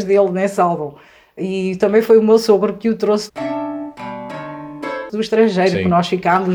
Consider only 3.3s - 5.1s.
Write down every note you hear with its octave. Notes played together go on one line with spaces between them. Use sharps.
C3 C#4 D4 E5
B2 G3
D3 D#3 C#5
E4 A4 C5 C#5